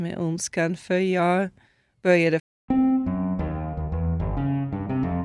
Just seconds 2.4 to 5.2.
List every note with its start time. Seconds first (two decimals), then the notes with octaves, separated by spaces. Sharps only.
2.70 C4
3.06 F#2
3.39 D#2
3.77 D#2
3.92 E2
4.20 G1
4.37 C#3
4.72 G2
4.89 C3
5.03 F2